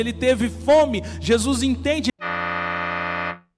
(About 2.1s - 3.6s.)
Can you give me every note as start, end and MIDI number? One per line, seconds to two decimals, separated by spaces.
2.21 3.30 41
2.21 3.30 62
2.21 3.30 75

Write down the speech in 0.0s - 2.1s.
ele teve fome, Jesus entende,